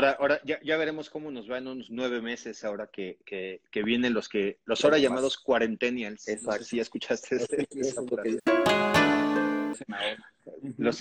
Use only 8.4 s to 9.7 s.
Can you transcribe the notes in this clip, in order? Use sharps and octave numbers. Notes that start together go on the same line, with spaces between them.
E4 F4 C#5
G#3 F#4 G#4
A3 D4 B4
C5